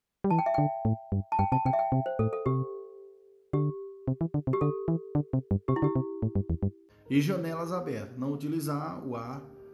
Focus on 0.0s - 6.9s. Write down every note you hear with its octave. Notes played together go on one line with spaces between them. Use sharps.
G3
E3 A5
G5
E5
D3 G5
A2
G2
A5
G2 G5
C3 A5
C3 G5
E5
G5
C3
C5
A2 A4
A4
C3 G4
D3 G4
C3
E3
D3
C3
G4
D3 A4
E3
D3
C3
G2
C3 G4
E4
D3 G4
C3
A2
G2
E2
G2